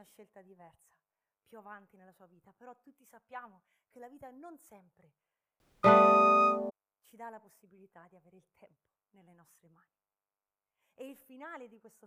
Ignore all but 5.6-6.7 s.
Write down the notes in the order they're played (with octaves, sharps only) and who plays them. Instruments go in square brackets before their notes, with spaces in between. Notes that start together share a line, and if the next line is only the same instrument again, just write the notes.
[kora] G3 A3 B3 [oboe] D#6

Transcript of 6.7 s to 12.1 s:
ci dà la possibilità di avere il tempo nelle nostre mani. E il finale di questa